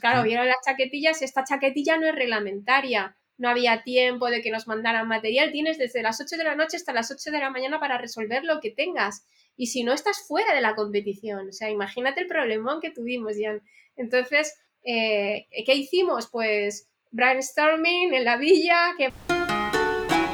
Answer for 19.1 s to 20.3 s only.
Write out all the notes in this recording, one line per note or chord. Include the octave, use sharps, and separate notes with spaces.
F4
G#3
F#4 A4
F#3 E4 F#5 G#5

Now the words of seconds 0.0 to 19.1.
claro, vieron las chaquetillas, esta chaquetilla no es reglamentaria, no había tiempo de que nos mandaran material, tienes desde las 8 de la noche hasta las 8 de la mañana para resolver lo que tengas. Y si no, estás fuera de la competición. O sea, imagínate el problemón que tuvimos, Jan. Entonces, eh, ¿qué hicimos? Pues brainstorming en la villa, ¿qué